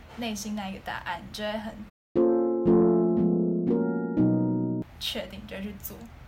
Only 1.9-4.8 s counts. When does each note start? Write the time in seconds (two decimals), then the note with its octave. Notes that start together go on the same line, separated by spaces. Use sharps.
2.16 A#3 C#4 F4 A4 C5
2.66 F3 A3 C#4 F4 A4
3.17 F3 G#3 B3
3.67 A#3 C#4 F#4 A#4
4.17 B2 F#3 B3 D#4